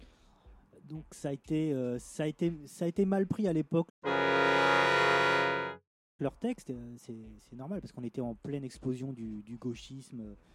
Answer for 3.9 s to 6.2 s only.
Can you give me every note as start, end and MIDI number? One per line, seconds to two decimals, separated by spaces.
4.05 5.72 42
4.05 5.72 49
4.05 5.72 53
4.05 5.72 68
4.05 5.72 70
4.05 5.72 71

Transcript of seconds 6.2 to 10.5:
leur texte. C'est normal parce qu'on était en pleine explosion du, gauchisme